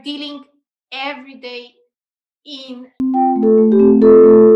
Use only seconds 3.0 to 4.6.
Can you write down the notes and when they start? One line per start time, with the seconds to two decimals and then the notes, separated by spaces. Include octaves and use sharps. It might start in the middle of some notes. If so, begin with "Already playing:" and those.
Already playing: C4
3.14 F4 G5
3.36 A3
3.43 A4
3.58 A3
3.72 G4
3.79 C4
4.01 F4 A4
4.23 A3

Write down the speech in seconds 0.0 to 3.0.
dealing every day in